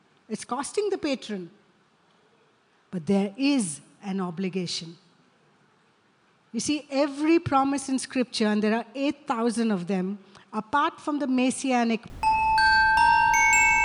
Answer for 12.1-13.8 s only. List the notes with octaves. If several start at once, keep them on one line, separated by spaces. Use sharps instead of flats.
A5
G6
A#5
C#7
E7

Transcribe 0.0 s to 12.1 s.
it's costing the patron. But there is an obligation. You see, every promise in Scripture, and there are 8,000 of them, apart from the messianic